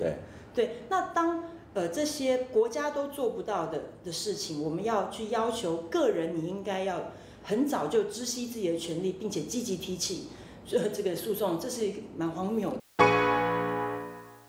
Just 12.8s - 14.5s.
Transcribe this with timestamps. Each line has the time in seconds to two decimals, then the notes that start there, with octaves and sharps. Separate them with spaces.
12.99 A#1 G#4 B4 C#6 C#7 D#7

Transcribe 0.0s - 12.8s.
对。对。那当呃这些国家都做不到的的事情，我们要去要求个人，你应该要。很早就知悉自己的权利，并且积极提起。这个诉讼，这是蛮荒谬的。